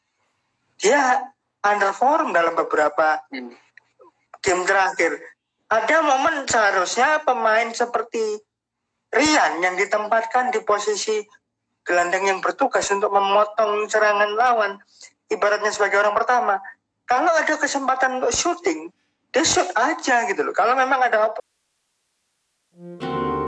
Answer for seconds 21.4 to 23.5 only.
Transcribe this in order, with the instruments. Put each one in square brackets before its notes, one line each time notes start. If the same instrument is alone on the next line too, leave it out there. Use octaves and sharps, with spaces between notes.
[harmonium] F3
[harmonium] D#2 D3 A#4 [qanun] A3 C4 F#4